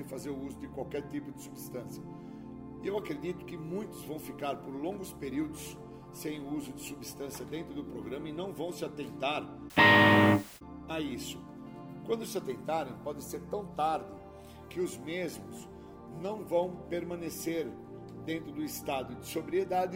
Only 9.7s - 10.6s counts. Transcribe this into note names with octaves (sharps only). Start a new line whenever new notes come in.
G#2 B2 D4 A5 A#5 C6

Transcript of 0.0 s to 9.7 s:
fazer o uso de qualquer tipo de substância. Eu acredito que muitos vão ficar por longos períodos sem o uso de substância dentro do programa e não vão se atentar